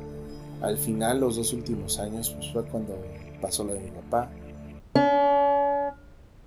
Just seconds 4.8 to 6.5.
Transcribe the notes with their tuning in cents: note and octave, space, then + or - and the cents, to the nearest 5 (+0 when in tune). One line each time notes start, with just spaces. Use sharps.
C#4 +40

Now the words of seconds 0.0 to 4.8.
Al final, los dos últimos años, pues fue cuando pasó lo de mi papá.